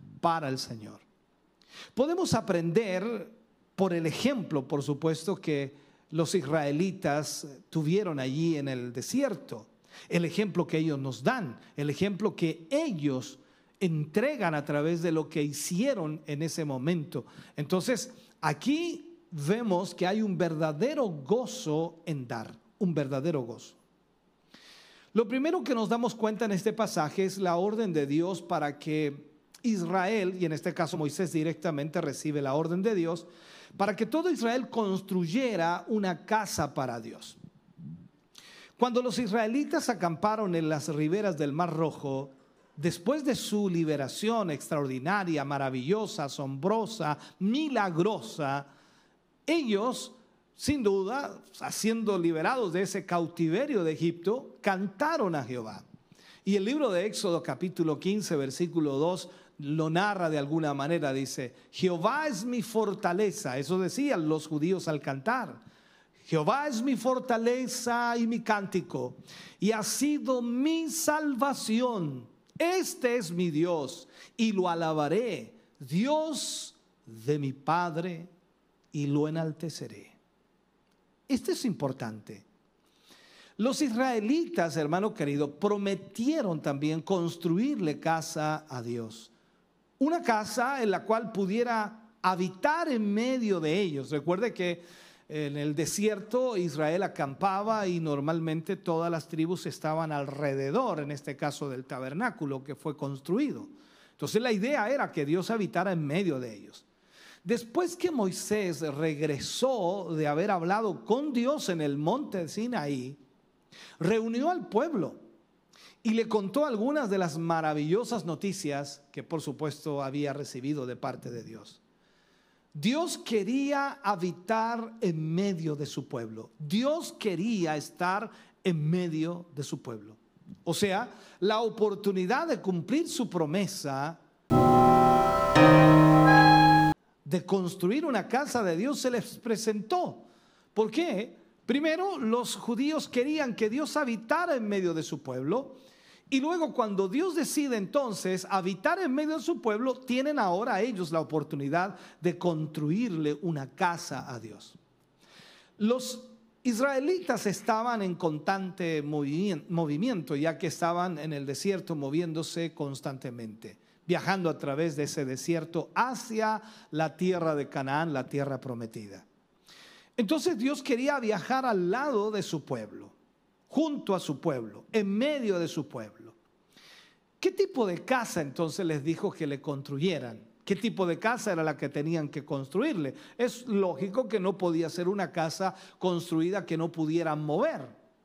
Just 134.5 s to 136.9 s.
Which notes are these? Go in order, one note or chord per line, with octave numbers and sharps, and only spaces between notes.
B1 E2 B2 G3 C4 E5
D#3 A#4 C5 C#5
G#5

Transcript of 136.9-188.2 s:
de construir una casa de Dios se les presentó. ¿Por qué? Primero, los judíos querían que Dios habitara en medio de su pueblo. Y luego cuando Dios decide entonces habitar en medio de su pueblo, tienen ahora ellos la oportunidad de construirle una casa a Dios. Los israelitas estaban en constante movimiento, ya que estaban en el desierto moviéndose constantemente, viajando a través de ese desierto hacia la tierra de Canaán, la tierra prometida. Entonces Dios quería viajar al lado de su pueblo, junto a su pueblo, en medio de su pueblo. ¿Qué tipo de casa entonces les dijo que le construyeran? qué tipo de casa era la que tenían que construirle. Es lógico que no podía ser una casa construida que no pudieran mover.